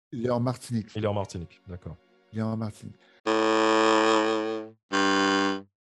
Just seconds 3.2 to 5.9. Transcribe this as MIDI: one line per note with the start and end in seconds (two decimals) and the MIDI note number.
3.27 4.66 45
4.92 5.55 43